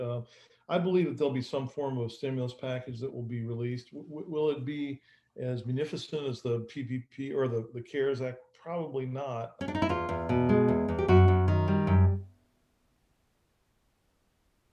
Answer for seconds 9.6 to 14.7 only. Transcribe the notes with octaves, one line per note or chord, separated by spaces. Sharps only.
C#4
D4
D#4
E4
E2 F4
E2
B2
G#3
E2
E2
G4
F#2 F#4
F#2
D#3
G3
F#2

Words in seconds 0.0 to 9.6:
Uh, I believe that there'll be some form of stimulus package that will be released. W- will it be as munificent as the PPP or the, the CARES Act? Probably not.